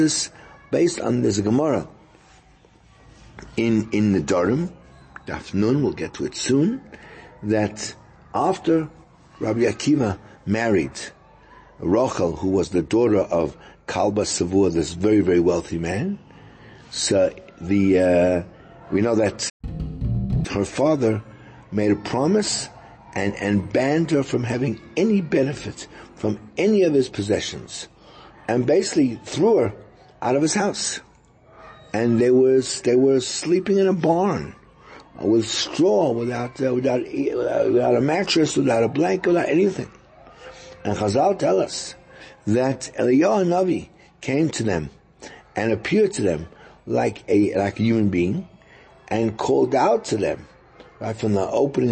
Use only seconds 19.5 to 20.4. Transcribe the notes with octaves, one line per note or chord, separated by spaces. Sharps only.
D#3 F3
F2
A#2 G3
G3
B2 E3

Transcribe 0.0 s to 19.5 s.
this based on this Gemara in, in the Nedarim, Daf Nun, we'll get to it soon, that after Rabbi Akiva married Rachel, who was the daughter of Kalba Savua, this very, very wealthy man, so the, uh, we know that